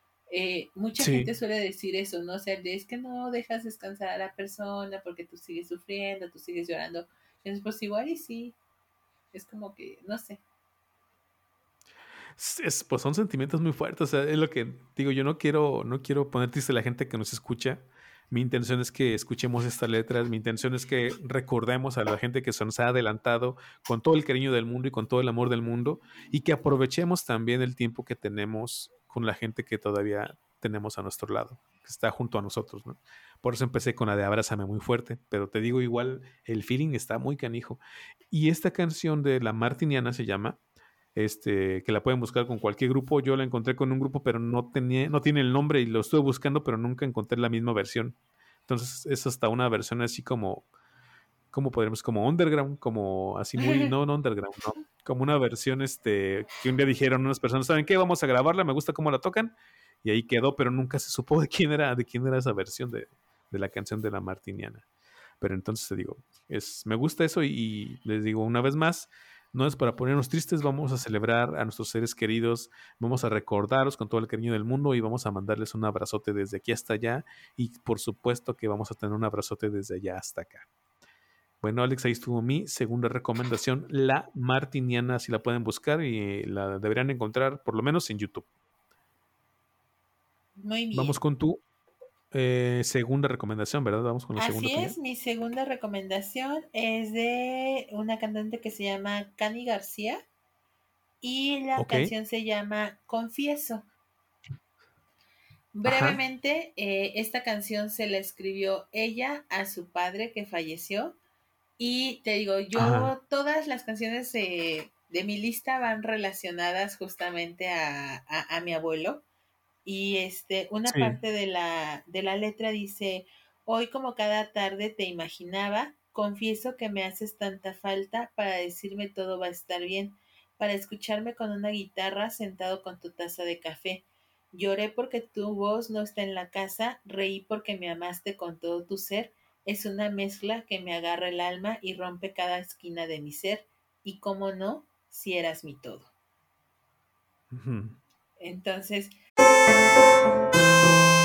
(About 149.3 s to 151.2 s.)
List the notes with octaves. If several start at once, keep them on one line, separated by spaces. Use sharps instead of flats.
C4 A4
A3
C4
A3
E3 C5
E3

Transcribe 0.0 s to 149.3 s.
eh, mucha gente suele decir eso, ¿no? O sea, es que no dejas descansar a la persona porque tú sigues sufriendo, tú sigues llorando. Entonces, pues igual y sí, es como que, no sé, pues son sentimientos muy fuertes. O sea, es lo que digo, yo no quiero, no quiero poner triste a la gente que nos escucha. Mi intención es que escuchemos estas letras, mi intención es que recordemos a la gente que se nos ha adelantado con todo el cariño del mundo y con todo el amor del mundo y que aprovechemos también el tiempo que tenemos con la gente que todavía tenemos a nuestro lado, que está junto a nosotros, ¿no? Por eso empecé con la de Abrázame muy fuerte, pero te digo igual, el feeling está muy canijo. Y esta canción de La Martiniana se llama, este, que la pueden buscar con cualquier grupo. Yo la encontré con un grupo, pero no, tenía, no tiene el nombre y lo estuve buscando, pero nunca encontré la misma versión. Entonces es hasta una versión así como, como podríamos, como underground, como así muy, no, no underground, no, como una versión este, que un día dijeron unas personas, ¿saben qué? Vamos a grabarla, me gusta cómo la tocan. Y ahí quedó, pero nunca se supo de quién era, de quién era esa versión de, de la canción de la Martiniana. Pero entonces te digo, es, me gusta eso y, les digo una vez más, no es para ponernos tristes, vamos a celebrar a nuestros seres queridos, vamos a recordaros con todo el cariño del mundo y vamos a mandarles un abrazote desde aquí hasta allá y por supuesto que vamos a tener un abrazote desde allá hasta acá. Bueno, Alex, ahí estuvo mi segunda recomendación, La Martiniana, si la pueden buscar y la deberían encontrar por lo menos en YouTube. Muy bien. Vamos con tu eh, segunda recomendación, ¿verdad? Vamos con la segunda. Así es, mi segunda recomendación es de una cantante que se llama Cani García y la canción se llama Confieso. Brevemente, eh, esta canción se la escribió ella a su padre que falleció. Y te digo, yo todas las canciones de mi lista van relacionadas justamente a, a mi abuelo. Y este, una parte de la, de la letra dice, hoy como cada tarde te imaginaba, confieso que me haces tanta falta para decirme todo va a estar bien, para escucharme con una guitarra sentado con tu taza de café. Lloré porque tu voz no está en la casa, reí porque me amaste con todo tu ser, es una mezcla que me agarra el alma y rompe cada esquina de mi ser, y cómo no, si eras mi todo. Entonces,